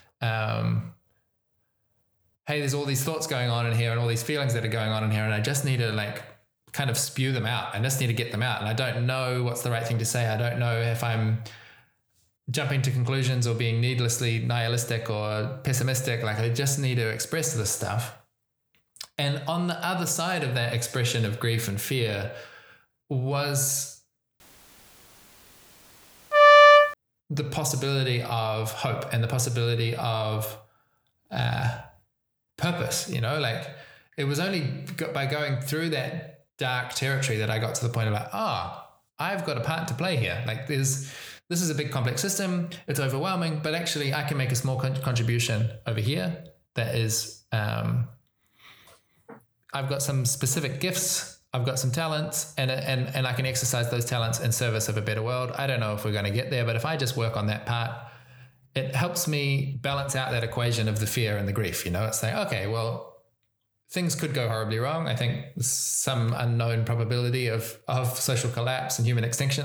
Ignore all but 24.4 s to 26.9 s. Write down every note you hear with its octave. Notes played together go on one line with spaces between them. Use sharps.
D5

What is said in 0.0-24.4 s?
Um, hey, there's all these thoughts going on in here and all these feelings that are going on in here, and I just need to like kind of spew them out. I just need to get them out. And I don't know what's the right thing to say. I don't know if I'm jumping to conclusions or being needlessly nihilistic or pessimistic. Like I just need to express this stuff. And on the other side of that expression of grief and fear was